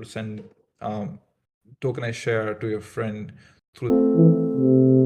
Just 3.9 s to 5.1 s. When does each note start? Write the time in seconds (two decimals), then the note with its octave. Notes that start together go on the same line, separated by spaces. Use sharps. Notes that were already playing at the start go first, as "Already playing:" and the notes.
Already playing: A3 C4 F4
4.16 E3
4.57 C3